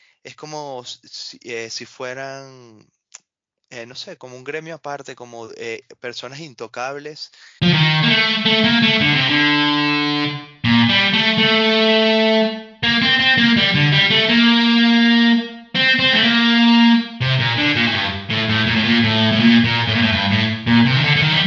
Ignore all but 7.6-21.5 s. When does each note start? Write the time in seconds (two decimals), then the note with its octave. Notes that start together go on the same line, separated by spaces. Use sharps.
7.62 F3
7.73 D#3
8.03 A#3
8.09 A3
8.46 A3
8.64 A#3
8.82 A3
9.01 D3
9.14 C3
9.27 D3
10.64 A#2
10.89 G3
11.13 A3
11.38 A3
12.83 A#3
13.02 C4
13.20 C4
13.38 A#3
13.57 G3
13.74 D3
13.92 G3
14.11 A3
14.29 A#3
15.75 C4
15.99 C4
16.13 A3
16.23 A#3
17.21 C3
17.39 A#2
17.57 D3
17.75 A#2
17.87 A2
17.93 G2
18.30 A2
18.48 A2
18.66 A#2
18.75 A2
18.83 A#2
19.03 A2
19.32 A2
19.40 A#2
19.64 A#2
19.88 A2
19.95 A#2
20.02 A2
20.12 G2
20.31 A2
20.67 A#2
20.85 C3
20.96 D#3
21.03 D3
21.16 D3
21.22 D#3
21.32 G3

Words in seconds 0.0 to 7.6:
es como si, eh, si fueran, no sé, como un gremio aparte, como personas intocables